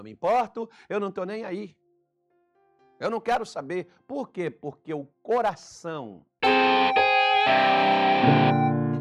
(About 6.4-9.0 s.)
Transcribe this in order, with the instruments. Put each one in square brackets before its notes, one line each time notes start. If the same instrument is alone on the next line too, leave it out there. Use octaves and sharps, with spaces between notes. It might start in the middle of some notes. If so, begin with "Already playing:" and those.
[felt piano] C4 G#4 [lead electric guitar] A4 C5 [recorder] G5
[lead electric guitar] G#4 [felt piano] C5 G#5
[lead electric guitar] G2 C3 [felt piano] E5
[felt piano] A#2 D3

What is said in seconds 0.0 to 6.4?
me importo. Eu não estou nem aí. Eu não quero saber. Por quê? Porque o coração